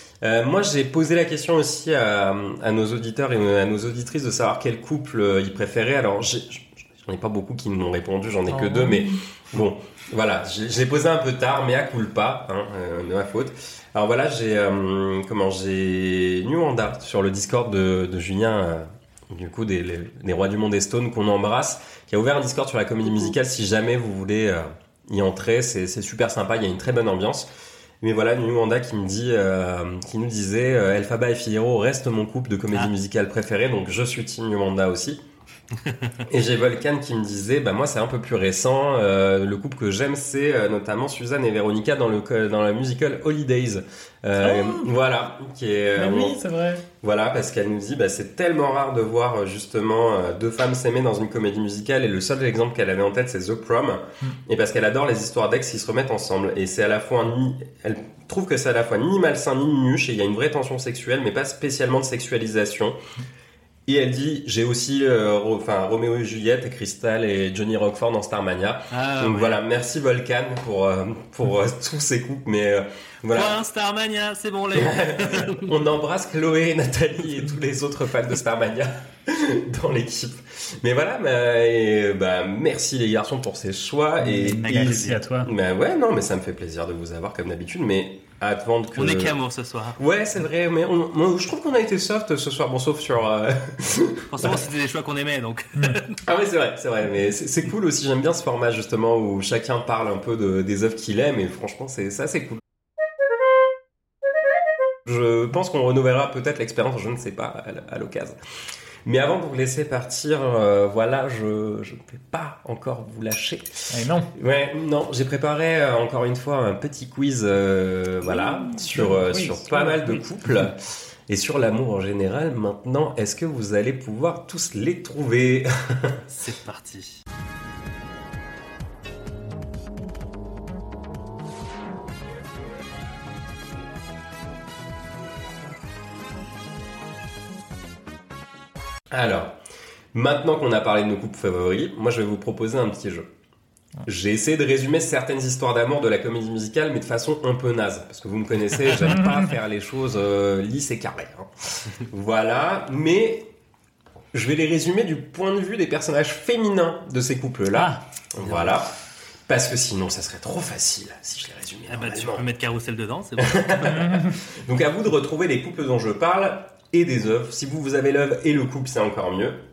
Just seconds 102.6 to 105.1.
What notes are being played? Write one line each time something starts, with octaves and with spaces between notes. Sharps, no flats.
D#5
C#5
A#4
C5
C#5
D#5
C#5
D#5
F5
D#5
C5